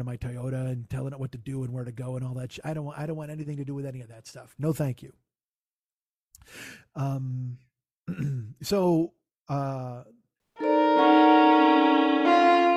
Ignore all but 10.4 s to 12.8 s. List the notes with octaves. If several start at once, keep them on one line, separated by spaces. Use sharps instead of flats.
D#4 A4 A#4 C5 D5
C#4 D#4 F#5 C#6
F4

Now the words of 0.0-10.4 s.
to my Toyota and telling it what to do and where to go and all that. Sh- I don't want I don't want anything to do with any of that stuff. No, thank you. Um, so uh,